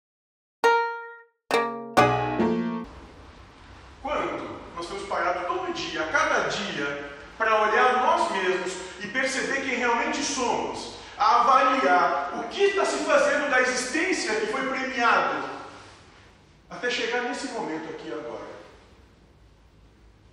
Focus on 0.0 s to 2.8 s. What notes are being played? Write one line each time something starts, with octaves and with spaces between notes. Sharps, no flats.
A#4
C#3 A#3
B1 G#4 D5 F#5 G#5
F3 A3 A#3